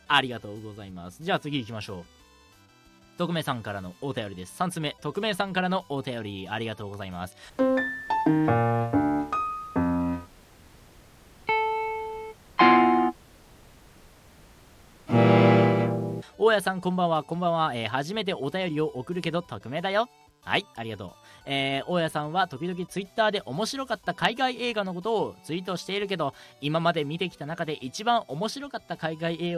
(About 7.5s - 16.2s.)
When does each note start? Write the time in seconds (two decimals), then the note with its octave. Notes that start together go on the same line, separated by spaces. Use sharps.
7.59 C4
7.77 A6
8.10 A5
8.26 D#3
8.48 A#2
8.93 D2
9.32 D#6
9.76 F2
11.49 A4
12.59 B3 E4 F4 F#5 G#5 C6
15.10 A#2 E3 G3